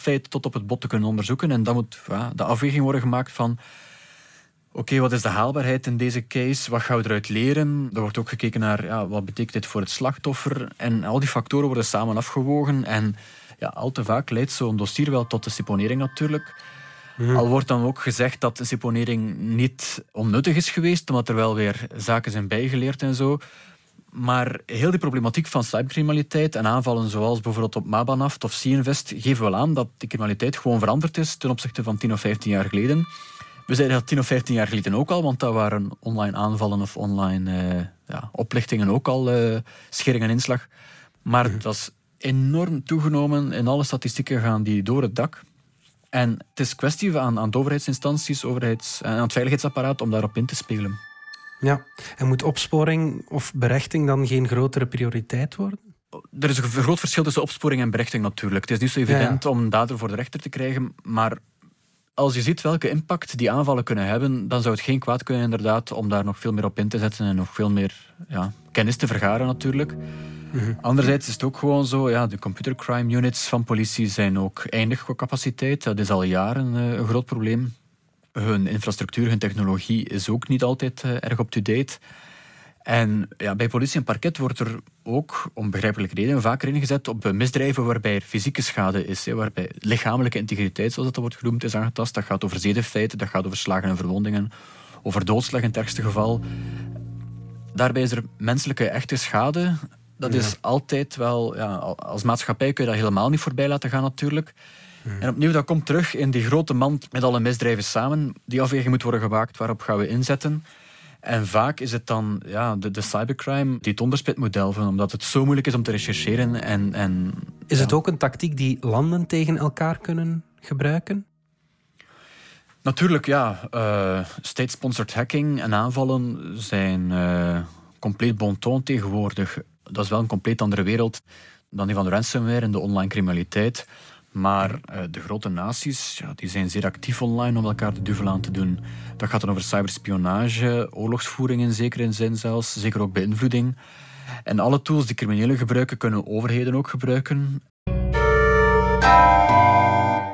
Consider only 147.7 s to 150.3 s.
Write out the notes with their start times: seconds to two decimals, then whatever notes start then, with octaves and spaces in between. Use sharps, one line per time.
147.87 F#1 B1 F#3
148.14 A4 A#4 D5
149.02 C4 D4 D#4 B4 F5 G5 G6
149.49 G2 B2 B4